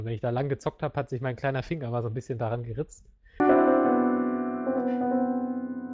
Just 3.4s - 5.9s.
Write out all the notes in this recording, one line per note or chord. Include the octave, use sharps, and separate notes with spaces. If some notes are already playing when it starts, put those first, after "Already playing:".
Already playing: D4 F#4
C4 E4
C4
B3
C4
B3
B3
C4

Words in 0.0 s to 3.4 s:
Und wenn ich da lang gezockt habe, hat sich mein kleiner Finger mal so ein bisschen daran geritzt.